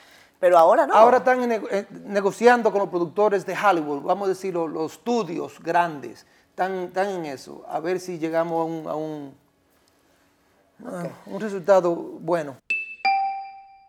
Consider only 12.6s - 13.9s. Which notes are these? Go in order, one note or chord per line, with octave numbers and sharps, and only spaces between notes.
E7
G5